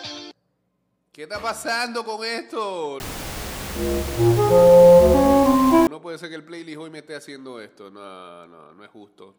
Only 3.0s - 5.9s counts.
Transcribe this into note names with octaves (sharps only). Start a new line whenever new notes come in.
C#2
A#2
G#4
F3
D2
C#4
C4
E4